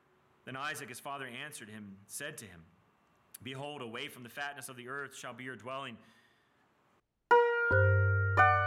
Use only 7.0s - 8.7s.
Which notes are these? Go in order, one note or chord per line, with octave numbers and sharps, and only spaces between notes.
A#4
G2 C5 F#6
D5 F#5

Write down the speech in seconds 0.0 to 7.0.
Then Isaac, his father, answered him, said to him, Behold, away from the fatness of the earth shall be your dwelling,